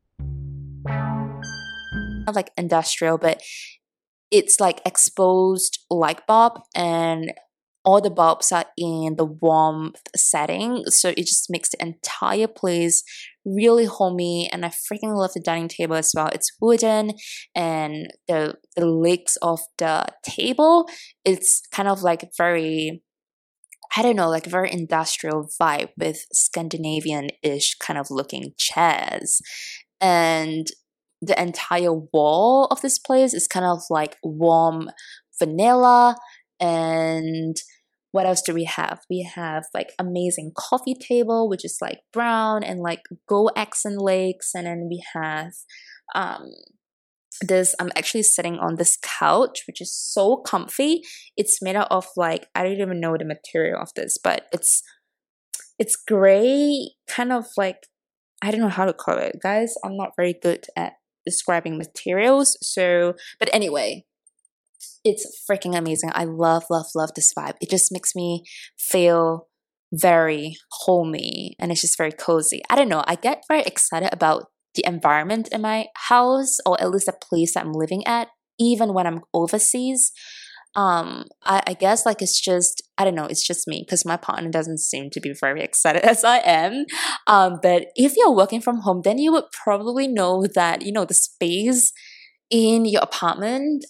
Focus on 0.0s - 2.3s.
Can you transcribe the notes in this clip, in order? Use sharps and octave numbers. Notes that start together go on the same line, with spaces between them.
C#2
C#3 A3
G6
A#1 D#3 G#3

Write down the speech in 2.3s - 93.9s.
of like industrial, but it's like exposed light bulb and all the bulbs are in the warm setting so it just makes the entire place really homey and i freaking love the dining table as well it's wooden and the the legs of the table it's kind of like very I don't know, like very industrial vibe with Scandinavian-ish kind of looking chairs. And the entire wall of this place is kind of like warm vanilla and what else do we have? We have like amazing coffee table, which is like brown and like gold accent legs. And then we have um this I'm actually sitting on this couch, which is so comfy. It's made out of like I don't even know the material of this, but it's it's gray, kind of like I don't know how to call it, guys. I'm not very good at describing materials. So, but anyway, it's freaking amazing. I love, love, love this vibe. It just makes me feel very homey and it's just very cozy. I don't know. I get very excited about the environment in my house or at least the place that I'm living at, even when I'm overseas. Um, I, I guess like it's just I don't know, it's just me because my partner doesn't seem to be very excited as I am. Um, but if you're working from home, then you would probably know that you know the space in your apartment